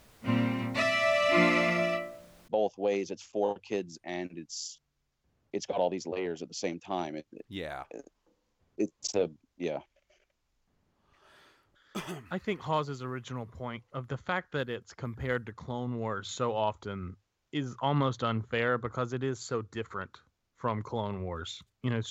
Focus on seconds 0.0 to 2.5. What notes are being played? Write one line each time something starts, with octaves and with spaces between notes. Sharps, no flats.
A#2 G3 C4
D5 E5
F3 A#3 D4 F4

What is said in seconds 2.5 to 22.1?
both ways. It's for kids and it's it's got all these layers at the same time. It, Yeah. it's a yeah. I think Hawes's original point of the fact that it's compared to Clone Wars so often is almost unfair because it is so different from Clone Wars. You know, it's